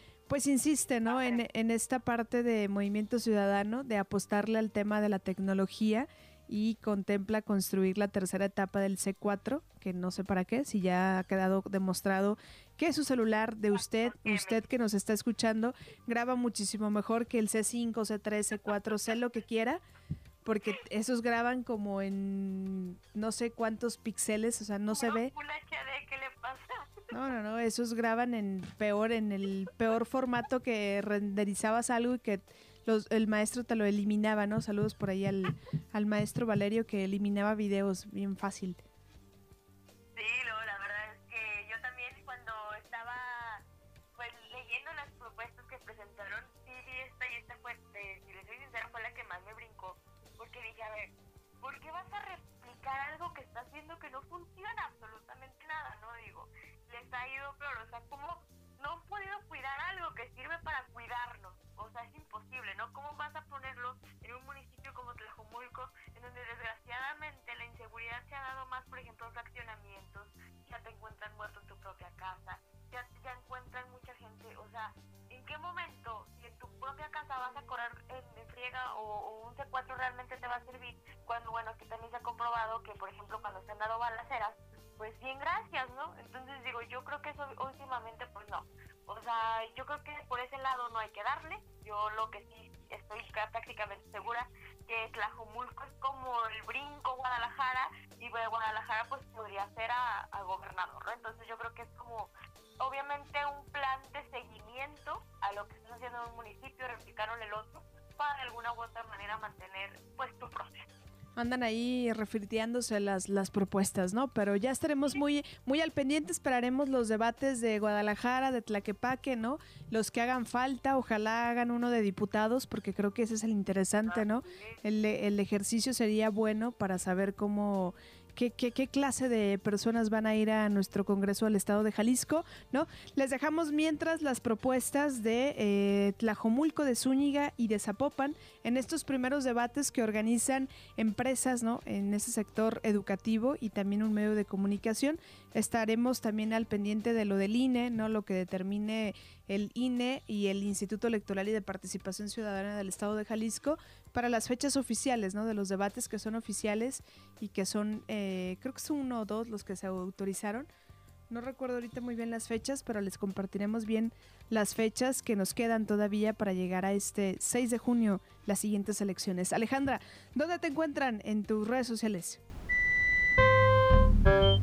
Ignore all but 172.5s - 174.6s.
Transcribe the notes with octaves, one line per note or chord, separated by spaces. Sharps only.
B6
G#2 C5
D1 G#3
C#3 G3 G#6
G1 G7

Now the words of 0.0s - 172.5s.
pues insiste, ¿no? En, en esta parte de movimiento ciudadano, de apostarle al tema de la tecnología y contempla construir la tercera etapa del C4, que no sé para qué, si ya ha quedado demostrado que su celular de usted, usted que nos está escuchando, graba muchísimo mejor que el C5, C3, C4, C lo que quiera, porque esos graban como en no sé cuántos píxeles, o sea, no se ve. ¿qué le pasa? No, no, no, esos graban en peor, en el peor formato que renderizabas algo y que el maestro te lo eliminaba, ¿no? Saludos por ahí al, al maestro Valerio que eliminaba videos bien fácil. Sí, lo, la verdad es que yo también cuando estaba pues leyendo las propuestas que presentaron, sí vi esta y esta fue, si les soy sincera, fue la que más me brincó, porque dije, a ver, ¿por qué vas a replicar algo que estás viendo que no funciona absolutamente nada, no? Digo, les ha ido peor, o sea, ¿cómo no han podido cuidar algo que sirve para cuidarnos? o sea, es imposible, ¿no? ¿Cómo vas a ponerlo en un municipio como Tlajomulco, en donde desgraciadamente la inseguridad se ha dado más, por ejemplo, fraccionamientos, ya te encuentran muerto en tu propia casa, ya, ya encuentran mucha gente, o sea, ¿en qué momento, si en tu propia casa vas a correr en, friega o, un C4 realmente te va a servir? Cuando, bueno, aquí también se ha comprobado que, por ejemplo, cuando se han dado balaceras, pues bien, gracias, ¿no? Entonces digo, yo creo que eso últimamente, pues no. O sea, yo creo que por ese lado no hay que darle. Yo lo que sí estoy prácticamente segura que Tlajomulco es como el brinco Guadalajara y de Guadalajara pues podría ser a, gobernador, ¿no? Entonces yo creo que es como obviamente un plan de seguimiento a lo que están haciendo en un municipio, replicaron el otro, para de alguna u otra manera mantener pues tu proceso andan ahí refiriéndose las, las propuestas, ¿no? Pero ya estaremos muy, muy al pendiente, esperaremos los debates de Guadalajara, de Tlaquepaque, ¿no? Los que hagan falta, ojalá hagan uno de diputados, porque creo que ese es el interesante, ¿no? El, el ejercicio sería bueno para saber cómo qué, clase de personas van a ir a nuestro Congreso del Estado de Jalisco, ¿no? Les dejamos mientras las propuestas de eh, Tlajomulco, de Zúñiga y de Zapopan en estos primeros debates que organizan empresas, ¿no? En ese sector educativo y también un medio de comunicación. Estaremos también al pendiente de lo del INE, ¿no? Lo que determine el INE y el Instituto Electoral y de Participación Ciudadana del Estado de Jalisco para las fechas oficiales, ¿no? De los debates que son oficiales y que son... Eh, eh, creo que son uno o dos los que se autorizaron. No recuerdo ahorita muy bien las fechas, pero les compartiremos bien las fechas que nos quedan todavía para llegar a este 6 de junio, las siguientes elecciones. Alejandra, ¿dónde te encuentran en tus redes sociales?